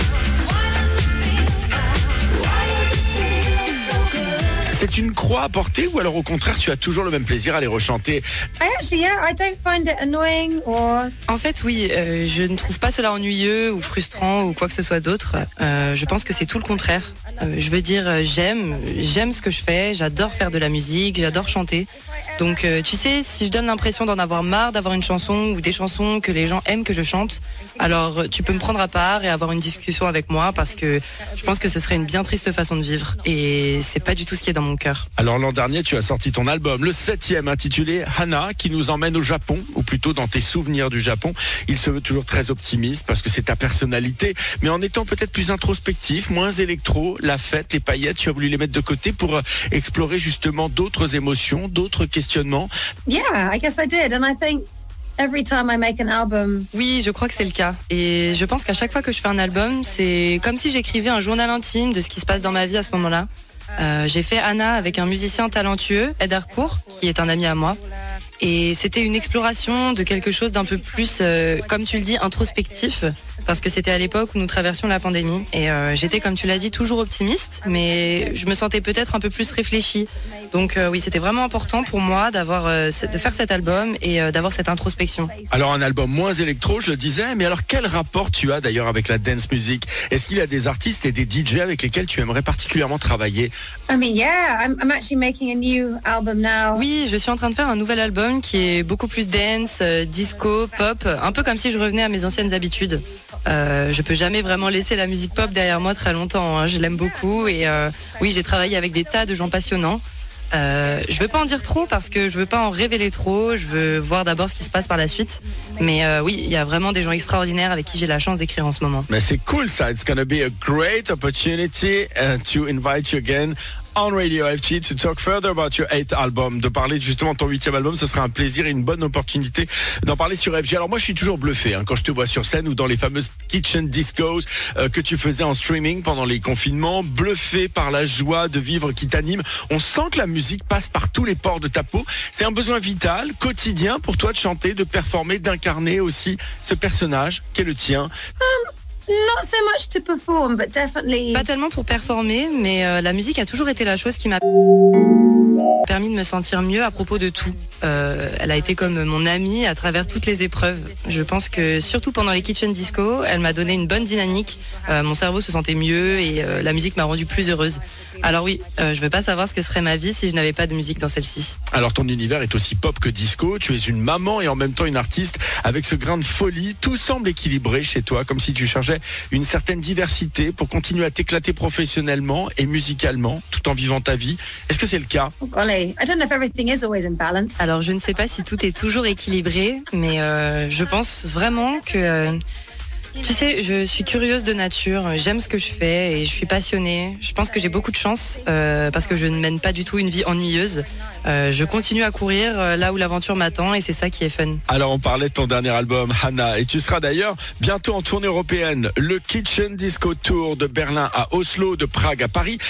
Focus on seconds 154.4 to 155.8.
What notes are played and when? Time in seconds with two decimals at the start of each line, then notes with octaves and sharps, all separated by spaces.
154.41 F#3 G4 F5
154.93 G#3 A#3 D#4 F#4 A4
155.56 C#5 D#5 F5 F#5